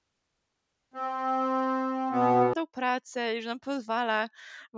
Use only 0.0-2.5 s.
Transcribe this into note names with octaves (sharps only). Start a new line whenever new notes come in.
C4
B2 B3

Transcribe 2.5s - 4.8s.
dał pracę i że nam pozwala w